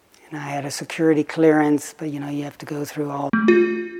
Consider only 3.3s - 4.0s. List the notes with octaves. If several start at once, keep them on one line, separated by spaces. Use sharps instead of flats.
A3
F4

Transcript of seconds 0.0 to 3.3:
And I had a security clearance, but you know, you have to go through all